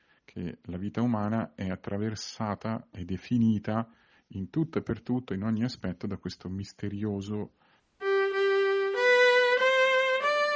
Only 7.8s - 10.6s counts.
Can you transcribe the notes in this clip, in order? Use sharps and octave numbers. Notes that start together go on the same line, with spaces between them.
G4
G4
B4
C5
D5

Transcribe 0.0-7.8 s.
che la vita umana è attraversata e definita in tutto e per tutto, in ogni aspetto, da questo misterioso,